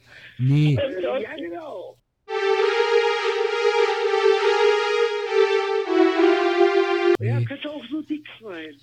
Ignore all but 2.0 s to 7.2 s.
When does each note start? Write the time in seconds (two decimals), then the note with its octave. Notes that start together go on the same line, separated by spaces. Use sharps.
2.26 G4 A4
2.56 G#4 A#4
3.16 G4 A4
3.46 G#4 A#4
3.76 G4 A4
4.05 G4 A4
4.35 G#4 A#4
5.24 G4 A4
5.84 E4 F#4
6.13 F4 G4
6.73 F4 G4